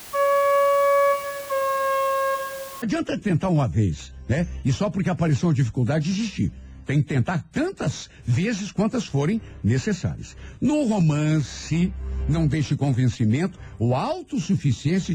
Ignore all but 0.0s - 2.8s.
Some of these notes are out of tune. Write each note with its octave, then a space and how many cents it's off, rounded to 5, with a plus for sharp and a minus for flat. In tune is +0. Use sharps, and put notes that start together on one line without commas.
C#5 +25
C#5 -40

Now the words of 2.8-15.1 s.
adianta tentar uma vez, né? E só porque apareceu uma dificuldade desistir. Tem que tentar tantas vezes quantas forem necessárias. No romance, não deixe convencimento ou autossuficiência